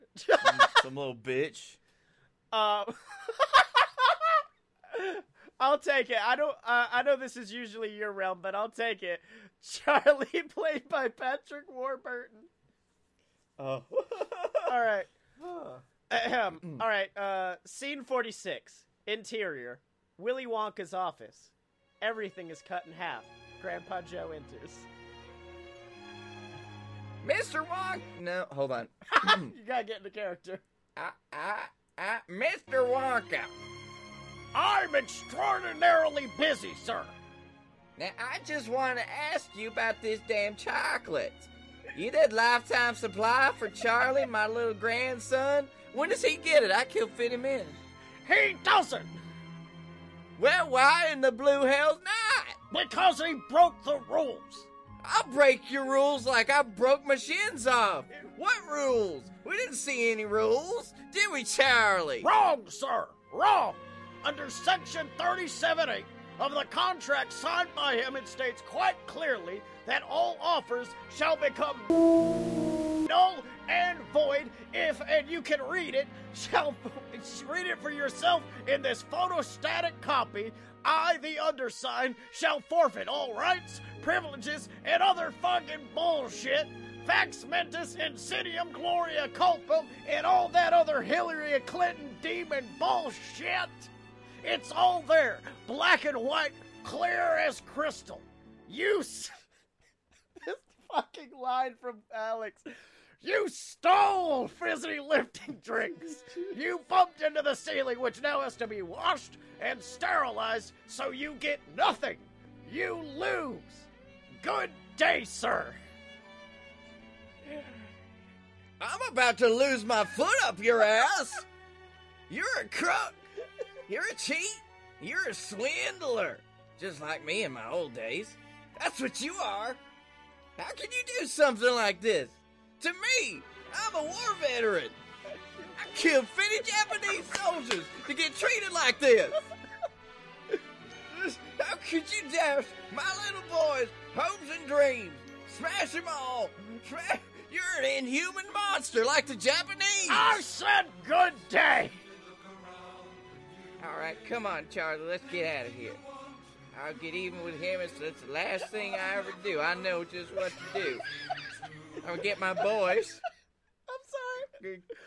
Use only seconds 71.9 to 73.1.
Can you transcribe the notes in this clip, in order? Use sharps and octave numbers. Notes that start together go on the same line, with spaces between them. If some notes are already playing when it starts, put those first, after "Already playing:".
Already playing: E4
A#2 F3
D#4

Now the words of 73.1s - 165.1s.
null and void if, and you can read it, shall read it for yourself in this photostatic copy. I, the undersigned, shall forfeit all rights, privileges, and other fucking bullshit. Fax mentis insidium gloria culpum and all that other Hillary Clinton demon bullshit. It's all there, black and white, clear as crystal. You. Fucking line from Alex. You stole fizzy lifting drinks. You bumped into the ceiling, which now has to be washed and sterilized, so you get nothing. You lose. Good day, sir. I'm about to lose my foot up your ass. You're a crook. You're a cheat. You're a swindler. Just like me in my old days. That's what you are. How can you do something like this? To me, I'm a war veteran. I killed 50 Japanese soldiers to get treated like this. How could you dash my little boys' hopes and dreams? Smash them all. Smash. You're an inhuman monster like the Japanese. I said good day. All right, come on, Charlie. Let's get out of here. I'll get even with him. It's, it's the last thing I ever do. I know just what to do. I'll get my boys. I'm sorry.